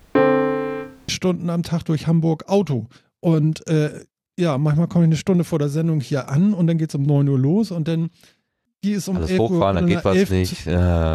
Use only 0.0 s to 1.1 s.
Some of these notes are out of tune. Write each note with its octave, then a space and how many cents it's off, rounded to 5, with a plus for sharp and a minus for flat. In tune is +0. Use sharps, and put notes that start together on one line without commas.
D3 +0 C4 +5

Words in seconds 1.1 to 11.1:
Stunden am Tag durch Hamburg Auto. Und äh, ja, manchmal komme ich eine Stunde vor der Sendung hier an und dann geht's um 9 Uhr los und dann die ist um Alles 11 Uhr. hochfahren, dann geht was elf nicht. Ja,